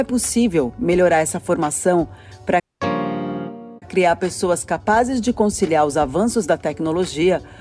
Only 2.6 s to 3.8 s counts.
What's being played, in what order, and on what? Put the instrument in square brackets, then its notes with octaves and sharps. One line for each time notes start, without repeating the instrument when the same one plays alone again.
[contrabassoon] G2 [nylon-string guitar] C#3 F3 C#4 [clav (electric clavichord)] A#3 C#5